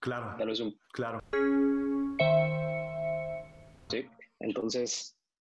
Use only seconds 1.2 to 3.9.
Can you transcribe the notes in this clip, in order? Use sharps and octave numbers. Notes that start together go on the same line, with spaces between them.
C#4 G#4 C#6
D#3 C5 E5 C#7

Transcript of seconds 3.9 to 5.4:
¿sí? Entonces,